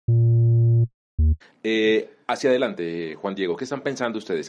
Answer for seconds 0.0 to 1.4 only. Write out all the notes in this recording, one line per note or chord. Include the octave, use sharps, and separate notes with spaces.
A#2
D#2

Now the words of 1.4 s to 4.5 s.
Eh, hacia adelante, Juan Diego, ¿qué están pensando ustedes?